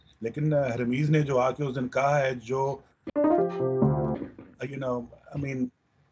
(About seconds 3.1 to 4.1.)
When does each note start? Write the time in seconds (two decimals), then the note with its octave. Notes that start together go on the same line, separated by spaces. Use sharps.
3.16 D4
3.24 D#4
3.30 F4
3.38 F3 G4
3.60 C3
3.82 D2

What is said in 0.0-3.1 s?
لیکن رمیز نے جو آ کے اس دن کہا ہے جو